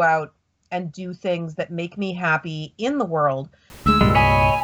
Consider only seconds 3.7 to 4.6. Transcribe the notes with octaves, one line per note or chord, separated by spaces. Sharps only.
D2 G#3 E6
C2 G2 A#2 G3 G#3
C#5 D#5 G#5 B5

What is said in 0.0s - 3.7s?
out and do things that make me happy in the world.